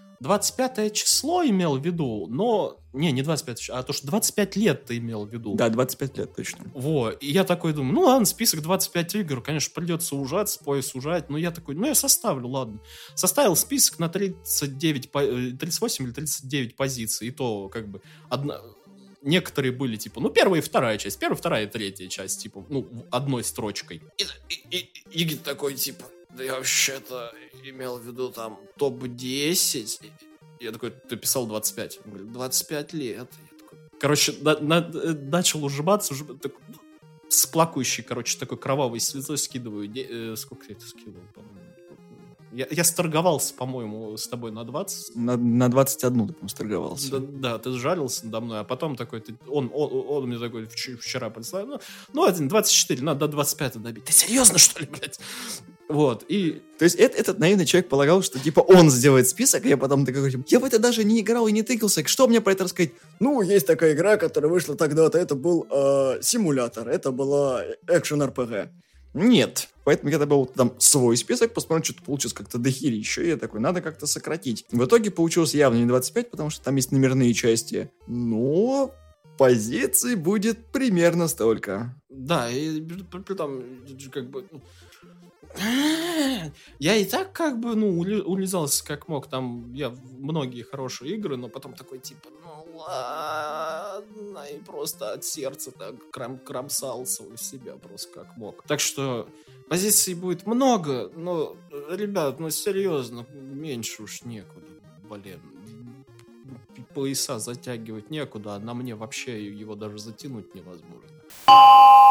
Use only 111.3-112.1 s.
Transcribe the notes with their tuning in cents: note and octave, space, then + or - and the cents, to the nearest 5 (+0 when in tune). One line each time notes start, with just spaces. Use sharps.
G#5 -40 C6 +0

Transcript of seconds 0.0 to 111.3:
25 число имел в виду, но... Не, не 25 число, а то, что 25 лет ты имел в виду. Да, 25 лет точно. Во, и я такой думаю, ну ладно, список 25 игр, конечно, придется ужаться, пояс сужать, но я такой, ну я составлю, ладно. Составил список на 39, по- э, 38 или 39 позиций, и то, как бы, одна... Некоторые были, типа, ну, первая и вторая часть, первая, вторая и третья часть, типа, ну, одной строчкой. И, и, и- Игорь такой, типа, да я вообще-то имел в виду там топ-10. Я такой, ты писал 25. Он говорит, 25 лет. Я такой, Короче, на- на- начал ужиматься, уже ну, с короче, такой кровавой слезой скидываю. Де- э, сколько я это скидывал, по-моему? Я, я сторговался, по-моему, с тобой на 20. На, на 21 ты, по-моему, сторговался. Да, да, ты сжалился надо мной, а потом такой, ты, он, он, он мне такой вч- вчера прислал, ну, ну, один, 24, надо до 25 добить. Ты серьезно, что ли, блядь? Вот, и То есть э- этот наивный человек полагал, что типа он сделает список, а я потом такой говорю, я в это даже не играл и не тыкался, что мне про это рассказать? Ну, есть такая игра, которая вышла тогда-то, это был э, симулятор, это была экшен-РПГ. Нет. Поэтому я добавил там свой список, посмотрел, что-то получилось как-то дохерища, и я такой, надо как-то сократить. В итоге получилось явно не 25, потому что там есть номерные части, но позиций будет примерно столько. Да, и том, как бы... Я и так как бы, ну, ули- улизался как мог. Там я многие хорошие игры, но потом такой, типа, ну ладно, и просто от сердца так крам кромсался у себя просто как мог. Так что позиций будет много, но, ребят, ну серьезно, меньше уж некуда, блин. Пояса затягивать некуда, а на мне вообще его даже затянуть невозможно.